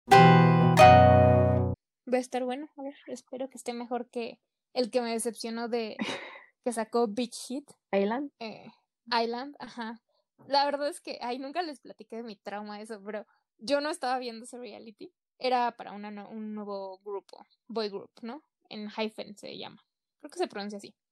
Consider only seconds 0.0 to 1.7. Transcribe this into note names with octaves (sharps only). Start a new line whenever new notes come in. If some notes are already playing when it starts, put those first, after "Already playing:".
B2 E3 G4 B4 C5
F#2 B2 F#4 D#5 A#5